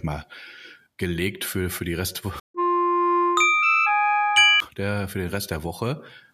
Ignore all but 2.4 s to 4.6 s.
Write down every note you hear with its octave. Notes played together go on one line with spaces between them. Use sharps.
F4
D#6 D7
E6
G#5
G#6 D7 F#7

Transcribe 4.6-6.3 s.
der, für den Rest der Woche.